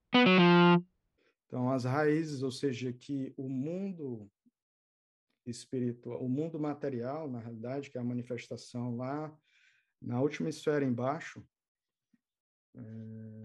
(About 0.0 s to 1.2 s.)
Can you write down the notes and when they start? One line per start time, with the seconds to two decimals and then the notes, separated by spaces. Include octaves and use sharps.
0.14 B3
0.26 F#3
0.38 F3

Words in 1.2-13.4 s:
Então, as raízes, ou seja, que o mundo espiritual, o mundo material, na realidade, que é a manifestação lá na última esfera embaixo, é,